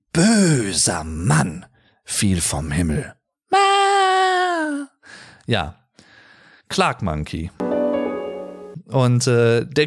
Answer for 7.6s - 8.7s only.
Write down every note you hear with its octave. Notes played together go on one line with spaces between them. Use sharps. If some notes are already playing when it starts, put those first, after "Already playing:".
Already playing: F#3 B3 D4 G#4 B4
D5
C#5
G#4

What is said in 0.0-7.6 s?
böser Mann fiel vom Himmel. Ja. Clark Monkey.